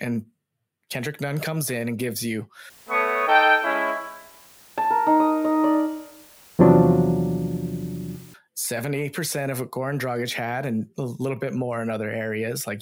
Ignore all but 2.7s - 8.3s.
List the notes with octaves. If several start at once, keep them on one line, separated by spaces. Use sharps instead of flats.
A3 B3 C#5 C#6 D#6
D#4 A4 G5
G#3 C#4 E4
A5
A#4
D#4
D#6
D#5
D5
E2 C3 F3 F#3 D4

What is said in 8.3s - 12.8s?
78% of what Goran Dragic had and a little bit more in other areas, like